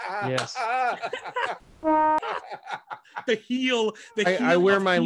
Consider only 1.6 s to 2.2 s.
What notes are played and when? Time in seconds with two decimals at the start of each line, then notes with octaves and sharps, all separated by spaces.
1.85 D#4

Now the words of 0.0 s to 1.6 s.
Yes.